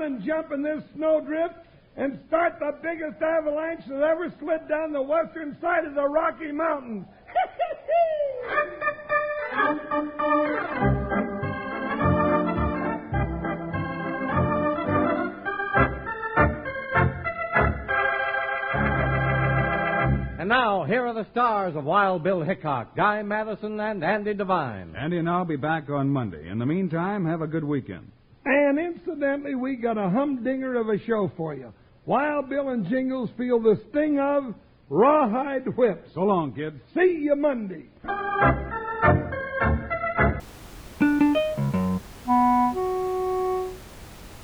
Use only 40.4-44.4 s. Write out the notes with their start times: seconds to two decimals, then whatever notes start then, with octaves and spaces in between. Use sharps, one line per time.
41.02 D4
41.21 D4
41.35 D#5
41.58 C#2
41.74 F#2
42.28 B3
42.74 F#4